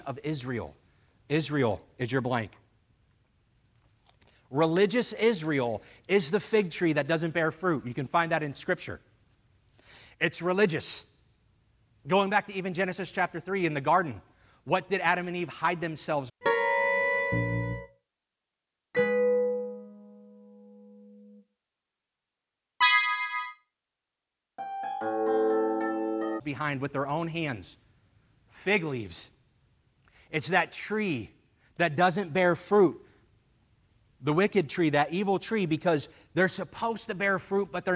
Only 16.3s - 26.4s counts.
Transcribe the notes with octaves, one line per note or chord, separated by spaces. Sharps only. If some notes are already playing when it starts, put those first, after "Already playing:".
A#4 B4 C#5
A#1
G#3 B4 B6
B5 D#6 G#6 B6 C7
G5
G#5
A2
C4
A4
A4
D#5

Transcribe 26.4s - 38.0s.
behind with their own hands? Fig leaves. It's that tree that doesn't bear fruit. The wicked tree, that evil tree, because they're supposed to bear fruit, but they're